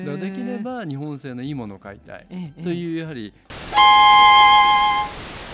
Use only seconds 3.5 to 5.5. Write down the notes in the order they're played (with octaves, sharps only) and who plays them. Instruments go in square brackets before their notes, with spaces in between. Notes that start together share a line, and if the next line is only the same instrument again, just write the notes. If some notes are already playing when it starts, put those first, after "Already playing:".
[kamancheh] G#5 C6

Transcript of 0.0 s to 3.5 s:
だからできれば日本製のいいものを買いたいというやはり